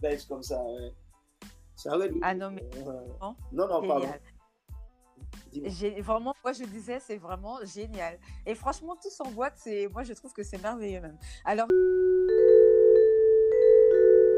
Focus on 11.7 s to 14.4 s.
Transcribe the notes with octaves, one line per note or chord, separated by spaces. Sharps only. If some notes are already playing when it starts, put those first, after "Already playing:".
Already playing: F#4
A4
B4
A4
A4
B4
A4
F#4
A4